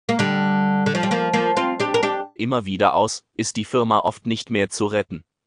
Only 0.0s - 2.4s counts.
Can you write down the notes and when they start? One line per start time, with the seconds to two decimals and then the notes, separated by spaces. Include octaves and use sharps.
0.09 A#3
0.19 D3 G3
0.86 D3
0.95 F3
1.03 G3
1.11 F3 A#3
1.33 F3 A#3
1.57 C4 F4
1.80 D4 G4
1.94 A#4
2.03 D4 G4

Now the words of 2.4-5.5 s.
immer wieder aus, ist die Firma oft nicht mehr zu retten.